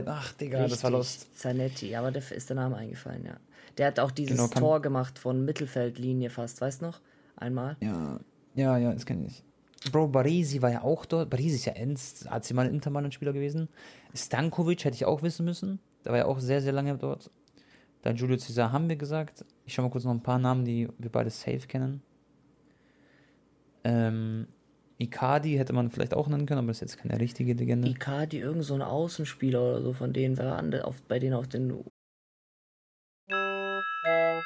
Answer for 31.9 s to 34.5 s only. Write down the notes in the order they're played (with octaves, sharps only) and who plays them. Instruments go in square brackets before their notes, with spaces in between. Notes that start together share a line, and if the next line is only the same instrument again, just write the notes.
[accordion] G3 [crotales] E6 G#6 E7
[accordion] E3 [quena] E5 [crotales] G#6 C7